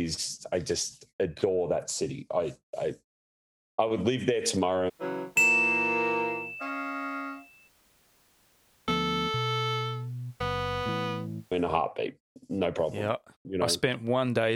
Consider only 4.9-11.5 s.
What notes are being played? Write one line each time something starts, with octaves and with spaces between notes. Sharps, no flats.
C#3 E3 F#3
A#2 E3 A#3 E7
C#4 D#5 F5
D2 F3 B3 A4
B2
F#1 B3
A2 E3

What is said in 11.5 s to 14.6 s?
in a heartbeat. No problem. Yeah. You know? I spent one day